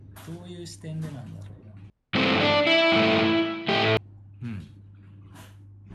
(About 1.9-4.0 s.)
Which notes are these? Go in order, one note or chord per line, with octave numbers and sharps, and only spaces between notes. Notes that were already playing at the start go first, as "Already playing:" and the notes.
G2 E3 A3 C4
D4
E4
G2 E3 A3
A2 A3 G4